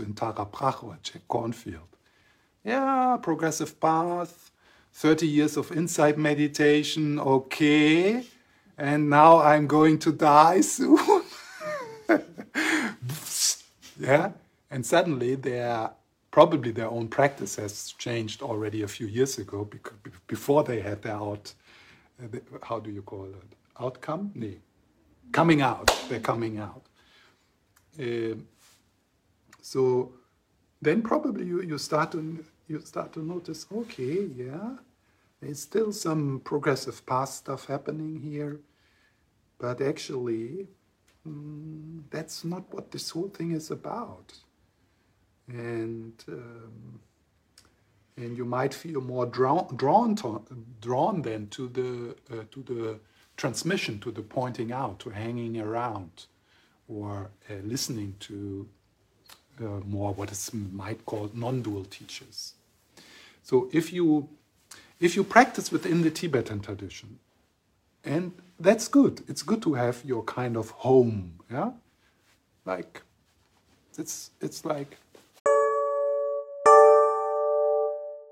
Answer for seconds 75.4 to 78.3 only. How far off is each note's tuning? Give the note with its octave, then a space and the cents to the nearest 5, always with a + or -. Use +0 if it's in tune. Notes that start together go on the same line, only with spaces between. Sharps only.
A4 +0 C#5 +45
A4 +0 D5 +0 G5 -10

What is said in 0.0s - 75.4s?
in Tara Brach or Jack Kornfield. Yeah, progressive path, 30 years of insight meditation, okay. And now I'm going to die soon. yeah, and suddenly their probably their own practice has changed already a few years ago because before they had their out uh, how do you call it outcome? Nee. coming out. They're coming out. Uh, so then probably you, you start to you start to notice okay yeah there's still some progressive past stuff happening here. But actually mm, that's not what this whole thing is about and um, and you might feel more drawn drawn to, drawn then to the uh, to the transmission to the pointing out to hanging around or uh, listening to uh, more what is might call non-dual teachers. So if you if you practice within the tibetan tradition and that's good. It's good to have your kind of home yeah? Like it's it's like